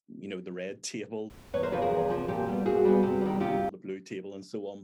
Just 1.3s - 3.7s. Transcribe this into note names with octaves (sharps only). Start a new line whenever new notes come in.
E2 B4 C#5
A#4 C5
C3 F3 A4 B4
G#4 A#4
E2
C3 F3
A#2 G4 A4
G3 B3
A#2 F#4 G#4
G3 B3
C3
D#3 G3
C3 F4 G4